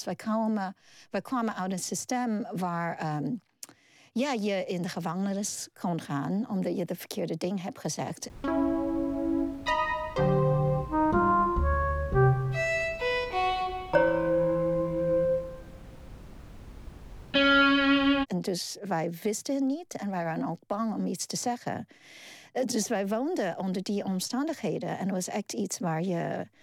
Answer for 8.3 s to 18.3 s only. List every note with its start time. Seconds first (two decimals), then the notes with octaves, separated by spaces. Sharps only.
8.44 C#4 E4
9.66 D#5 A#5 B5 D#6
10.16 B1 D3 G4 C5
10.90 D#4
11.12 G3 F4
11.56 D2 C#5
12.12 C3 G4
12.53 E5
13.00 B4
13.32 F#4
13.93 E3 C5 C#5 A#5
17.35 C#4